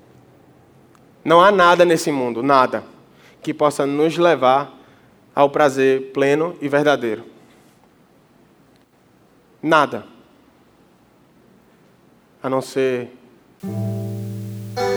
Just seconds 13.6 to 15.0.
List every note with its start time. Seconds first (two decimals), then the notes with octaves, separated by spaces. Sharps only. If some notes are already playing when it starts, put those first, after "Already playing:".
13.63 A2 G3
14.77 G3 B3 A6